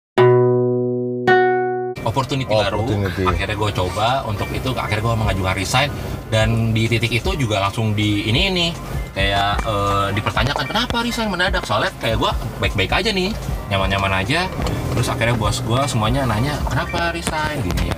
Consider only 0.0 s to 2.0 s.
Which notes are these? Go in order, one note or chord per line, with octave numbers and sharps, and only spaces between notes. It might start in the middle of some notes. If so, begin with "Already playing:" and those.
B2
F#4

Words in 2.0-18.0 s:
Opportunity Oh, baru. Opportunity. akhirnya gue coba untuk itu akhirnya gue mengajukan resign. Dan di titik itu juga langsung di ini ini. Kayak eh, dipertanyakan kenapa resign? Mendadak. Soalnya kayak gue baik-baik aja nih. Nyaman-nyaman aja. Terus akhirnya bos gue semuanya nanya kenapa resign? Gini ya.